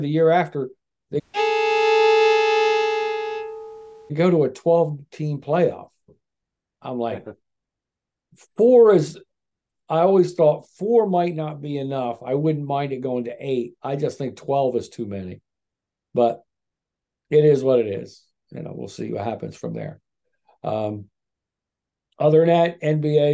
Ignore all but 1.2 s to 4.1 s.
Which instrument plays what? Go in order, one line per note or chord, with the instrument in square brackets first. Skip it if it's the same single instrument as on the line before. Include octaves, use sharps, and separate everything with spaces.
[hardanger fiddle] G#4 A4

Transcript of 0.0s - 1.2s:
the year after. They